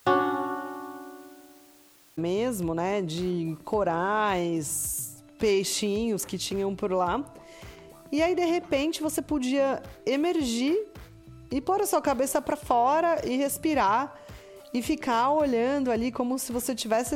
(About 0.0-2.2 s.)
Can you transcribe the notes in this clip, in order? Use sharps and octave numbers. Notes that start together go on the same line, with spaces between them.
C#4 D4 F#4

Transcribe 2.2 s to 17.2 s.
mesmo, né? De corais, peixinhos que tinham por lá. E aí de repente você podia emergir e pôr a sua cabeça para fora e respirar. E ficar olhando ali como se você estivesse